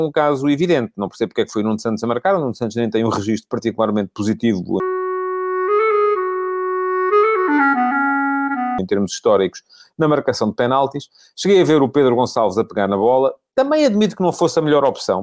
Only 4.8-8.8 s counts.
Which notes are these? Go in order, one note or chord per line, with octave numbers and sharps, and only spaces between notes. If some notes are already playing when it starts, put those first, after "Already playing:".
Already playing: F#4
G#4
A4
G#4
F#4
G#4
A4
F#4
D4
C#4
B3
C#4
C#4
B3